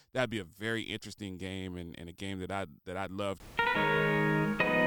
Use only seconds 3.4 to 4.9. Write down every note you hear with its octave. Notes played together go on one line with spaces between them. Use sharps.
A#4
B4
D#3 G#3 D#4 A#4 C#5
F3 B3 D#4 B4 D#5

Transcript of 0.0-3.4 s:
that'd be a very interesting game and, and a game that I that I'd love